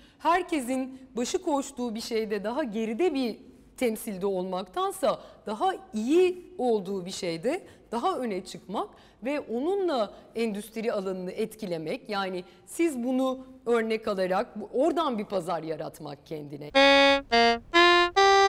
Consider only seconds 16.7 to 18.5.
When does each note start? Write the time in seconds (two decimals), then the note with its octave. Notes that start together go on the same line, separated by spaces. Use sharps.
16.75 C#4
17.32 A#3
17.75 F4
18.17 G4